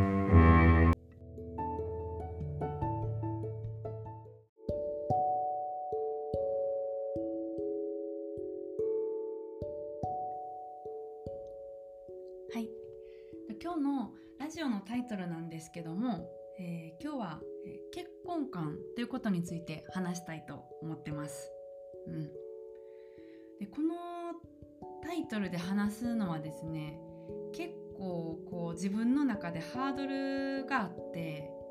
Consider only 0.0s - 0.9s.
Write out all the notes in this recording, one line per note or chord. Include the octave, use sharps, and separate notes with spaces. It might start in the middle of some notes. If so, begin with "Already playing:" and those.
Already playing: G2
E2